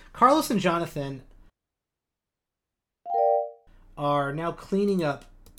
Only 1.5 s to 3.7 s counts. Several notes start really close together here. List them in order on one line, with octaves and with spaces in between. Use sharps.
F5 G5 A#4 D5